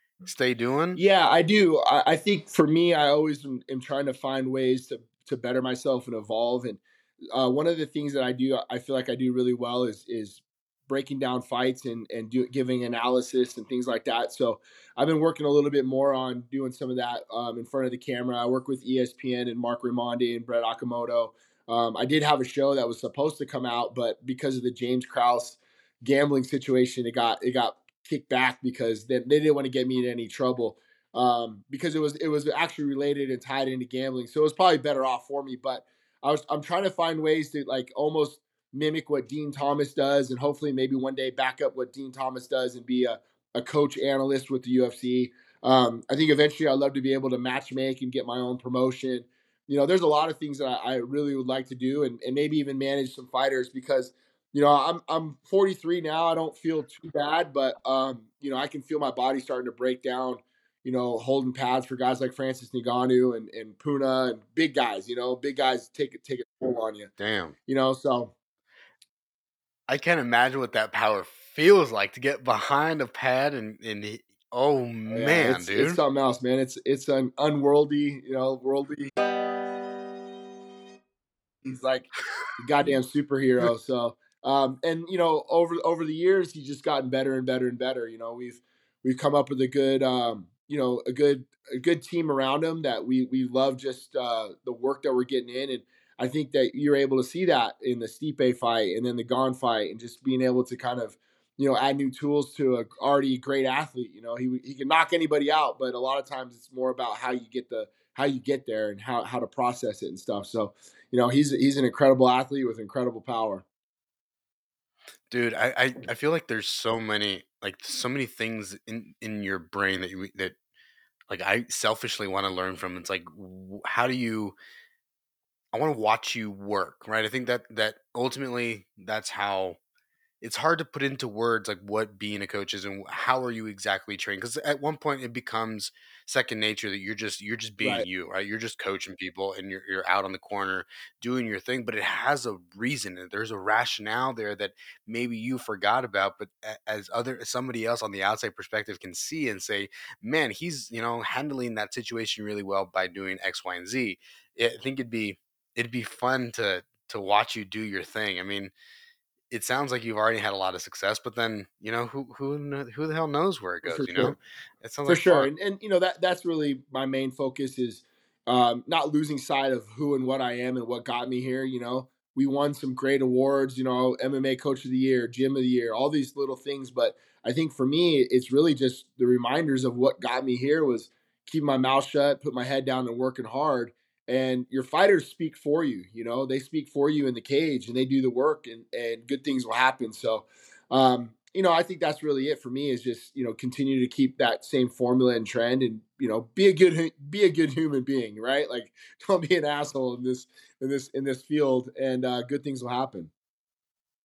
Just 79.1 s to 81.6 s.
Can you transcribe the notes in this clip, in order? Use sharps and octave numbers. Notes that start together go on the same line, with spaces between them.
G3 B3 D#5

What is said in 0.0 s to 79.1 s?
to stay doing? Yeah, I do. I, I think for me, I always am, am trying to find ways to to better myself and evolve and uh, one of the things that I do, I feel like I do really well is is breaking down fights and and do, giving analysis and things like that. So I've been working a little bit more on doing some of that um, in front of the camera. I work with ESPN and Marc Raimondi and Brett Okamoto. Um, I did have a show that was supposed to come out, but because of the James Krause gambling situation, it got it got kicked back because they, they didn't want to get me in any trouble um, because it was it was actually related and tied into gambling. So it was probably better off for me, but I was I'm trying to find ways to like almost mimic what Din Thomas does, and hopefully maybe one day back up what Din Thomas does and be a, a coach analyst with the UFC. Um, I think eventually I'd love to be able to match make and get my own promotion. You know, there's a lot of things that I, I really would like to do, and, and maybe even manage some fighters because you know I'm I'm 43 now. I don't feel too bad, but um, you know I can feel my body starting to break down you know, holding pads for guys like Francis Ngannou and, and Puna and big guys, you know, big guys take it take it full on you. Damn. You know, so I can't imagine what that power feels like to get behind a pad and and oh, oh man, yeah, it's, dude, it's something else, man. It's it's an unworldly, you know, worldly.